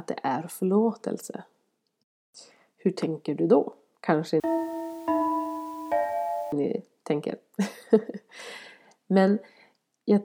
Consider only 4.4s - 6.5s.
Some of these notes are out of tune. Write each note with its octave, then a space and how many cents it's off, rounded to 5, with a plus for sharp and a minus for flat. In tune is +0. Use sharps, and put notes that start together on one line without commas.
E4 +0 E5 +0
D#4 +0 E5 +0 B5 +0
D5 +0 F5 -25 A5 -45